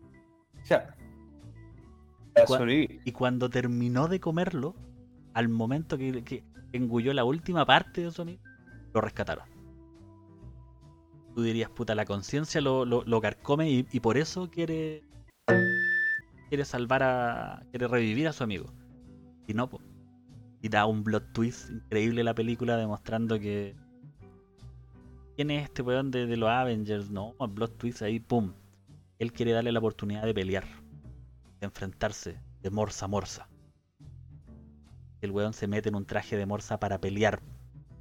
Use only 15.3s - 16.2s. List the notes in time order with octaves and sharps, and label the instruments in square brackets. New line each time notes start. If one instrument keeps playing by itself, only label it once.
[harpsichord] A#2 F#3 [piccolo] A6